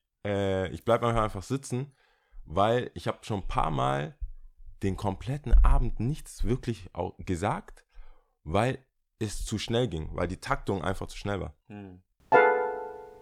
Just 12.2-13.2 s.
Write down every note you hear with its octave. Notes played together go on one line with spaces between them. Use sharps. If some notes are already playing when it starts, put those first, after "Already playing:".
G#4 A4 B4 F5 F#5 A5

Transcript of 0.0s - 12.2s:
äh, ich bleibe einfach sitzen, weil ich habe schon ein paar Mal den kompletten Abend nichts wirklich au- gesagt, weil es zu schnell ging, weil die Taktung einfach zu schnell war. Hm.